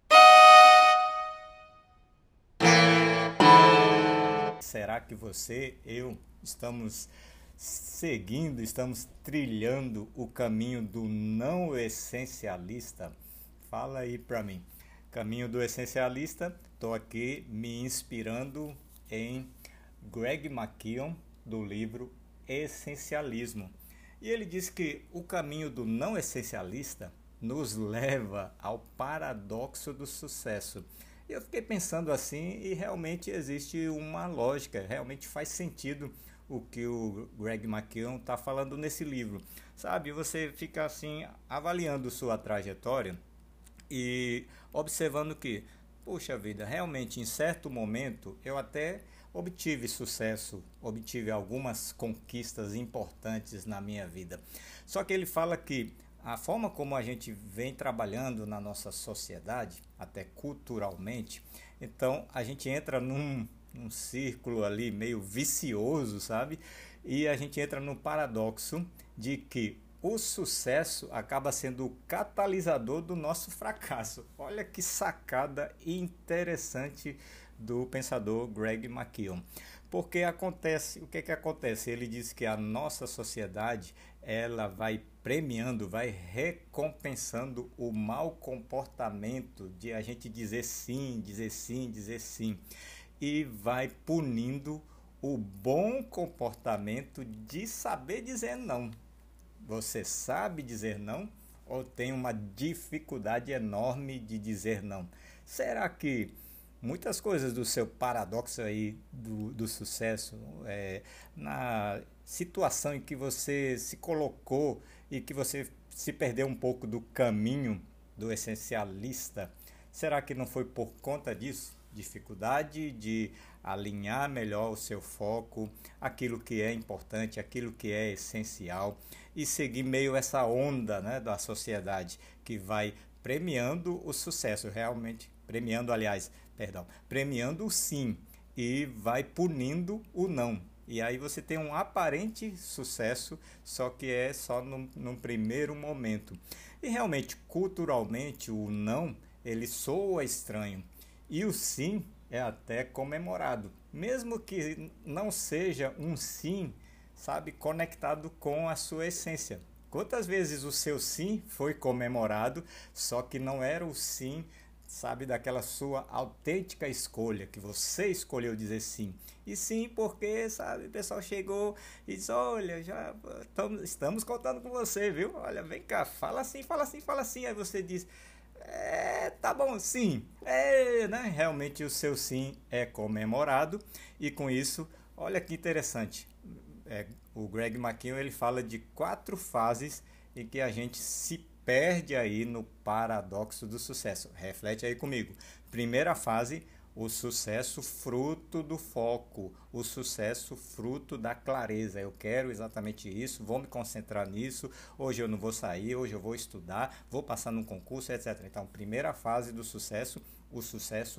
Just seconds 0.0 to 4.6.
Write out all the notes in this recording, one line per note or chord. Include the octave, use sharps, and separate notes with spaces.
D#5 F#5
A2 E3 A#3
G#2 D3 E3 B5